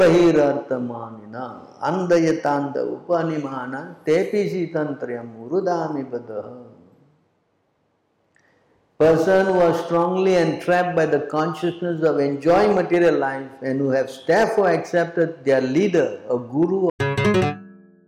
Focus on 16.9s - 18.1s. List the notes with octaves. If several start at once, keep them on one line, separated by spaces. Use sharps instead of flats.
C#3
C#3
G#3
F#3
D3